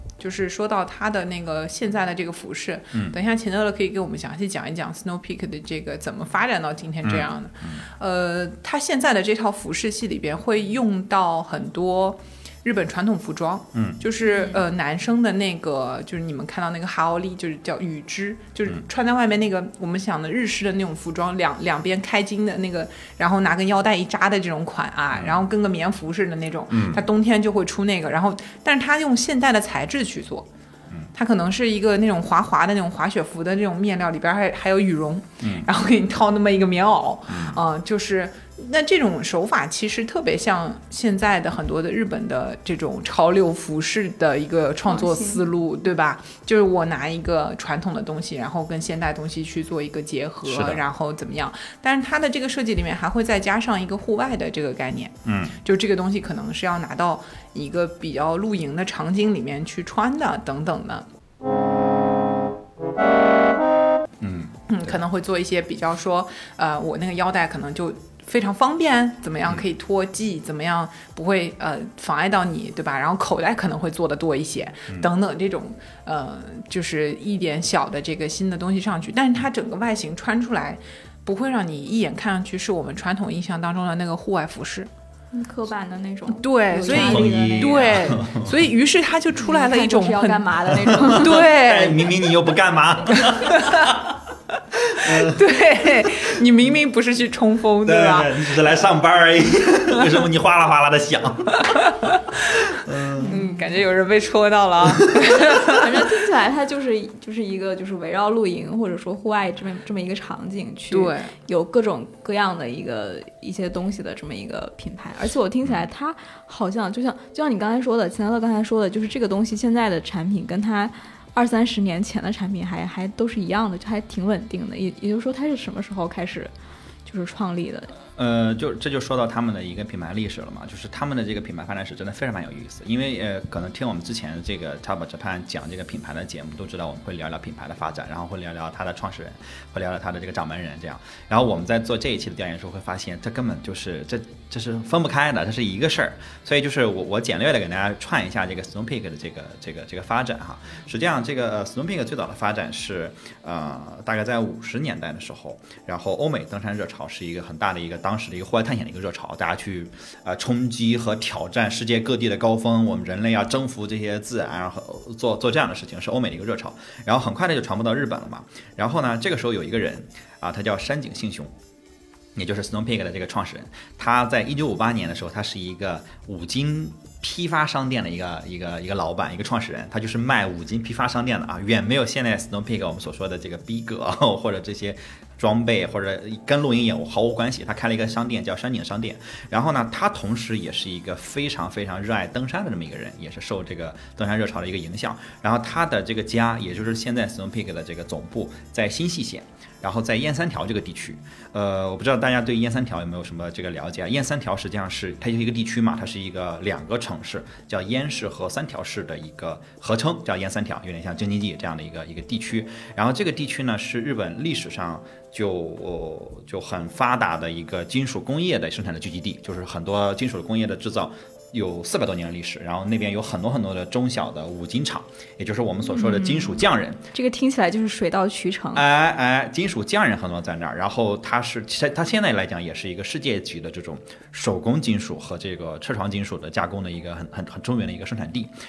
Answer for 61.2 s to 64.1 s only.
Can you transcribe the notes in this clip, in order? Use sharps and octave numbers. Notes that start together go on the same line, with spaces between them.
G#2 C#3 C4
C#3 E3
G3 G#3 A#3 C#4 E5 F#5
C4 D#4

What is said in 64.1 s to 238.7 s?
嗯嗯，可能会做一些比较说，呃，我那个腰带可能就非常方便，怎么样可以脱系，怎么样不会呃妨碍到你，对吧？然后口袋可能会做的多一些，等等这种呃，就是一点小的这个新的东西上去，但是它整个外形穿出来。不会让你一眼看上去是我们传统印象当中的那个户外服饰，嗯刻板的那种，对，所以对，所以于是它就出来了一种很干嘛的那种。哎，对明明你又不干嘛，对，你明明不是去冲锋，对吧？你只是来上班而已，为什么你哗啦哗啦的响？嗯，感觉有人被戳到了啊。反正听起来它就是就是一个就是围绕露营或者说户外这么这么一个场景去对，有各种各样的一个一些东西的这么一个品牌，而且我听起来它好像就像就像你刚才说的，钱乐刚才说的，就是这个东西现在的产品跟它二三十年前的产品还还都是一样的，就还挺稳定的。也也就是说，它是什么时候开始就是创立的？呃，就这就说到他们的一个品牌历史了嘛，就是他们的这个品牌发展史真的非常蛮有意思。因为呃，可能听我们之前这个 Top Japan 讲这个品牌的节目，都知道我们会聊聊品牌的发展，然后会聊聊它的创始人，会聊聊它的这个掌门人这样。然后我们在做这一期的调研的时候，会发现这根本就是这这是分不开的，这是一个事儿。所以就是我我简略的给大家串一下这个 Stone Peak 的这个这个这个发展哈。实际上这个 Stone Peak 最早的发展是 呃大概在五十年代的时候，然后欧美登山热潮是一个很大的一个当当时的一个户外探险的一个热潮，大家去呃冲击和挑战世界各地的高峰，我们人类要征服这些自然，然后做做这样的事情，是欧美的一个热潮。然后很快的就传播到日本了嘛。然后呢，这个时候有一个人啊，他叫山井信雄。也就是 Snow Peak 的这个创始人，他在一九五八年的时候，他是一个五金 批发商店的一个一个一个老板，一个创始人，他就是卖五金批发商店的啊，远没有现在 Snow Peak 我们所说的这个逼格 或者这些 装备或者跟露营业务毫无关系。他开了一个商店叫山景商店，然后呢，他同时也是一个非常非常热爱登山的这么一个人，也是受这个登山热潮的一个影响。然后他的这个家，也就是现在 Snow Peak 的这个总部在新细县。然后在燕三条这个地区，呃，我不知道大家对燕三条有没有什么这个了解啊？燕三条实际上是它就是一个地区嘛，它是一个两个城市叫燕市和三条市的一个合称，叫燕三条，有点像京津冀这样的一个一个地区。然后这个地区呢是日本历史上就就很发达的一个金属工业的生产的聚集地，就是很多金属工业的制造。有四百多年的历史，然后那边有很多很多的中小的五金厂，也就是我们所说的金属匠人。这个听起来就是水到渠成。哎哎，金属匠人很多在那儿，然后它是，其实它现在来讲也是一个世界级的这种手工金属和这个车床金属的加工的一个很很很中原的一个生产地。